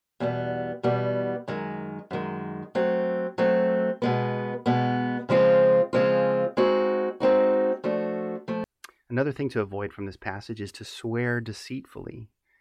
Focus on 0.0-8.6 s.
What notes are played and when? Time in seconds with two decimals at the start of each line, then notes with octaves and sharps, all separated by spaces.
0.20 E2 B2 G3 B3
0.83 E2 B2 G3 B3
1.48 F#2 D#3 G#3
2.11 F#2 D#3 G#3
2.75 F#3 A3 C4
3.38 F#3 A3 C4
4.02 B2 G#3 B3
4.66 B2 G#3 B3
5.29 C#3 F3 G#3 C4 F4
5.93 C#3 F3 G#3 C4 F4
6.57 G#3 C4 D#4 F#4
7.20 G#3 C4 D#4 F#4
7.84 F3 A3 D4 F#4
8.48 F3 A3